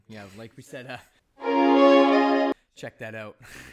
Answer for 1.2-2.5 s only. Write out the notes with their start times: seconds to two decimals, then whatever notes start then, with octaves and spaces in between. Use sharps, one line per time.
1.41 C#4 F4 G#4 A#4
1.75 C#5
2.09 D#5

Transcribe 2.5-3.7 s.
check that out.